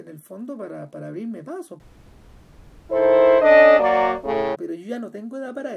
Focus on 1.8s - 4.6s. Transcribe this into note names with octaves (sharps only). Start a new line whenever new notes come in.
D#3 E4 A4 C5
C#4 D4 A4 D#5
F#3 A#3 F#4 D5
A2 C#3 A3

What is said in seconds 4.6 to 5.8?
pero yo ya no tengo edad para